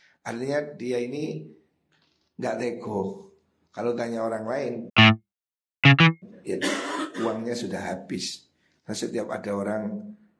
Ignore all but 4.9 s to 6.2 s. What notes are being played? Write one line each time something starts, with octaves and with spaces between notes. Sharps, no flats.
A2
C#3
E3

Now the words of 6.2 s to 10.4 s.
ya uangnya sudah habis. Nah, setiap ada orang